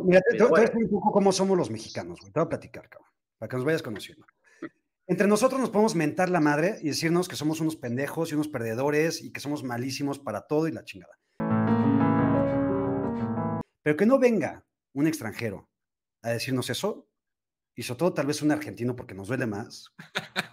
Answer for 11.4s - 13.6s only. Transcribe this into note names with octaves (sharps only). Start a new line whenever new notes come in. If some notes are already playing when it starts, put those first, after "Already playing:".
Already playing: E3 A3 C#4
A2
A#3
C#3
E3
C#2
C#4
C#3
G3
C#2
A#3
A2
E3